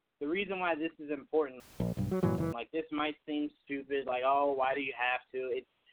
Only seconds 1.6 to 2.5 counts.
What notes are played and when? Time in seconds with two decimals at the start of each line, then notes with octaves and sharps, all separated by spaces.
1.80 A#1
1.97 B1 G2
2.11 F#3
2.23 G2 A#2 E3 F#3
2.38 F#1 E3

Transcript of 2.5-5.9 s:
Like this might seem stupid, like oh, why do you have to? It's